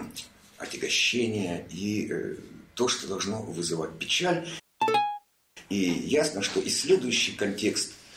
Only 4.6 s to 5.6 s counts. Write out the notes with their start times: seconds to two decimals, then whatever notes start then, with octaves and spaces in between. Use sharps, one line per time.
4.81 A5
4.88 A4
4.94 G#5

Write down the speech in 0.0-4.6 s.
отягощения и э, то, что должно вызывать печаль.